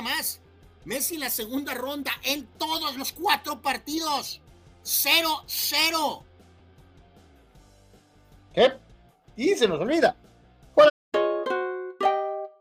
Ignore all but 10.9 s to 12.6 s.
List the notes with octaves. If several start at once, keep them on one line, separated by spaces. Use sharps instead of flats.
F4 G#4 C#5 D#5
F#4 C5
G4 D#5 G5